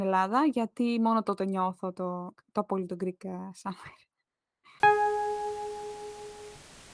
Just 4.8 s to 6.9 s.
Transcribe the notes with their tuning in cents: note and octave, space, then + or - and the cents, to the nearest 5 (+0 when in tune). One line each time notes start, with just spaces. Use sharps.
G#4 +15 G#5 +0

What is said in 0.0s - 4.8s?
Ελλάδα. Γιατί μόνο τότε νιώθω το, το απόλυτο Greek ε, summer.